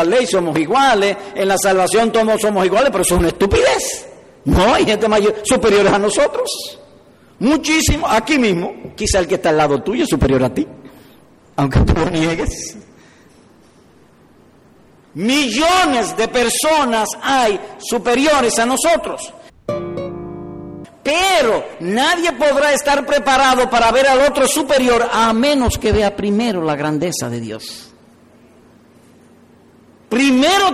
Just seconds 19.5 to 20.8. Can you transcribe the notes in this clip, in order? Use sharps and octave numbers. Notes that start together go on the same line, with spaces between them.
G2 D3 F3 G#3 D5
C#5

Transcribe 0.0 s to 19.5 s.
ley somos iguales, en la salvación todos somos iguales, pero eso es una estupidez. No hay gente mayor superior a nosotros. Muchísimo, aquí mismo, quizá el que está al lado tuyo es superior a ti, aunque tú lo niegues. Millones de personas hay superiores a nosotros,